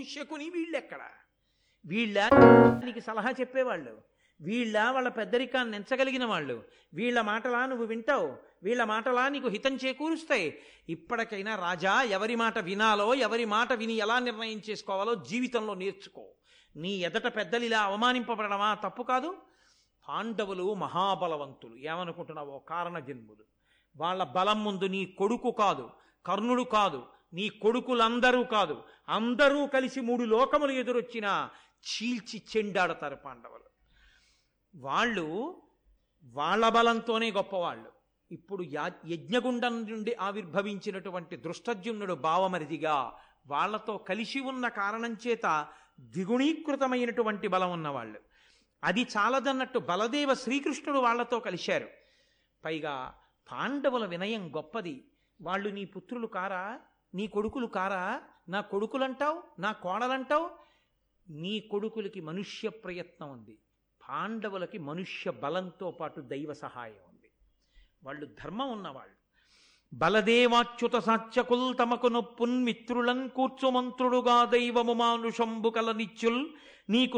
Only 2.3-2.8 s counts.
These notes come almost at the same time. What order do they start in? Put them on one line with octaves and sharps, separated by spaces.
C#4 B2 A#3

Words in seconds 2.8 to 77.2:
నీకు సలహా చెప్పేవాళ్ళు? వీళ్ళ వాళ్ళ పెద్దరికాన్ని ఎంచగలిగిన వాళ్ళు? వీళ్ళ మాటలా నువ్వు వింటావు? వీళ్ళ మాటలా నీకు హితం చేకూరుస్తాయి? ఇప్పటికైనా రాజా ఎవరి మాట వినాలో ఎవరి మాట విని ఎలా నిర్ణయం చేసుకోవాలో జీవితంలో నేర్చుకో. నీ ఎదట పెద్దలు ఇలా అవమానింపబడమా తప్పు కాదు. పాండవులు మహాబలవంతులు. ఏమనుకుంటున్నావు? కారణ జన్ములు వాళ్ళ బలం ముందు నీ కొడుకు కాదు కర్ణుడు కాదు నీ కొడుకులందరూ కాదు. అందరూ కలిసి మూడు లోకములు ఎదురొచ్చినా చీల్చి చెండాడతారు పాండవులు. వాళ్ళు వాళ్ళ బలంతోనే గొప్పవాళ్ళు. ఇప్పుడు యా యజ్ఞగుండం నుండి ఆవిర్భవించినటువంటి దృష్టజ్యుమ్నుడు భావమరిదిగా వాళ్ళతో కలిసి ఉన్న కారణం చేత ద్విగుణీకృతమైనటువంటి బలం ఉన్నవాళ్ళు. అది చాలదన్నట్టు బలదేవ శ్రీకృష్ణుడు వాళ్ళతో కలిశారు. పైగా పాండవుల వినయం గొప్పది. వాళ్ళు నీ పుత్రులు కారా? నీ కొడుకులు కారా? నా కొడుకులంటావు? నా కోడలంటావు? నీ కొడుకులకి మనుష్య ప్రయత్నం ఉంది. పాండవులకి మనుష్య బలంతో పాటు దైవ సహాయం ఉంది. వాళ్ళు ధర్మం ఉన్నవాళ్ళు. బలదేవాచ్యుత సాత్యకుల్ తమకు నొప్పున్ మిత్రులం కూర్చుమంత్రుడుగా దైవము మానుషంబుకల నిత్యుల్ నీకు